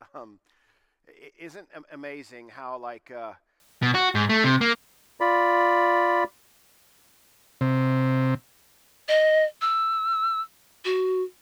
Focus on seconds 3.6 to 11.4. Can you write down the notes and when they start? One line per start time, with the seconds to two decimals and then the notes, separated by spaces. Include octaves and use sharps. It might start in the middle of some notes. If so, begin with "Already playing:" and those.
3.83 B2
3.95 F#4
4.15 G#2
4.30 A3
4.44 C3
4.61 A#3
5.21 F4 D5 B5
7.61 C3
9.08 D#5
9.61 E6
10.85 F#4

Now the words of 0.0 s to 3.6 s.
Um, isn't amazing how, like, uh,